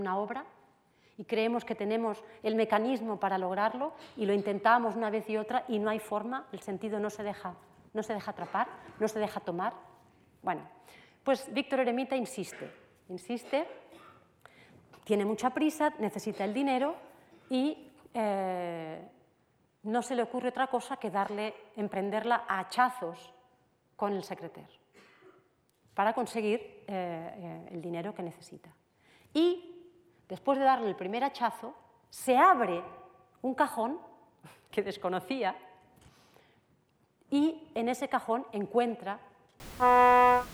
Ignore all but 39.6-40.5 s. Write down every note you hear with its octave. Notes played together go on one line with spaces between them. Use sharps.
B3